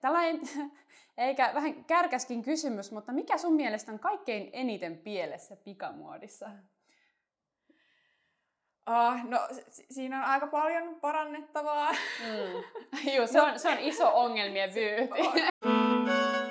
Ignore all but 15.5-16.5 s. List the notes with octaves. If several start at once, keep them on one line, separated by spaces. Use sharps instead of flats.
A3 B3
C#5 F#5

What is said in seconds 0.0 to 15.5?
Tällainen, eikä vähän kärkäskin kysymys, mutta mikä sun mielestä on kaikkein eniten pielessä pikamuodissa? Uh, no, siinä on aika paljon parannettavaa. Mm. Juu, se, on, se on iso ongelmien vyyti.